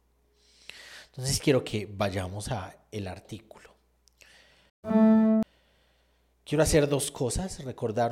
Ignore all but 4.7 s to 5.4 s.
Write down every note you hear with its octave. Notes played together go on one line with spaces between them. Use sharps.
A3